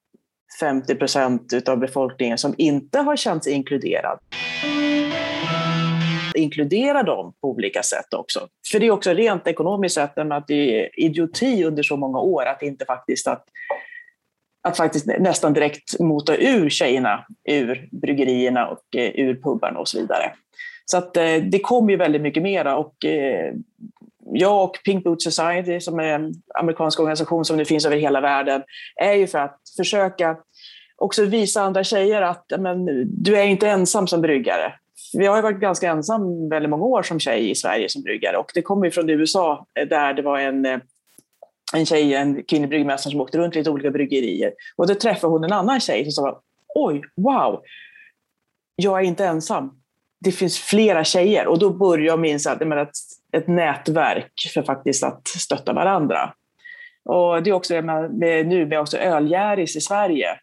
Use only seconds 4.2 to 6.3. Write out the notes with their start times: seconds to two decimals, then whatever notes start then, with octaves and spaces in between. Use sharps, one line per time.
4.34 E2 B4
4.63 D4
5.11 D#2 G#2 E4
5.43 B2 E3 E6
6.01 F3